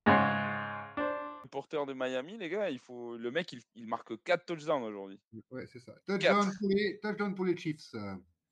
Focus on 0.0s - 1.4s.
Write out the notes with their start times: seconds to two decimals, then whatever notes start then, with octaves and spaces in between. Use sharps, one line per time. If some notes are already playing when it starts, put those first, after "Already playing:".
0.06 G#2 C#3 G#3 C#5 F#5 C6
0.97 D4 C5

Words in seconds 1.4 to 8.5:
porteur de Miami, les gars. Il faut, le mec, il, il marque 4 touchdowns aujourd'hui. Ouais, c'est ça. Touchdown pour, les, touchdown pour les Chiefs. euh.